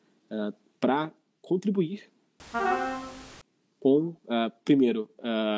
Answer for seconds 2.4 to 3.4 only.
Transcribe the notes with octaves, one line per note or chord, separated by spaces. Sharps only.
A#3
G4
F#4
C4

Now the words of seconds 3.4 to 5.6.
com, uh, primeiro,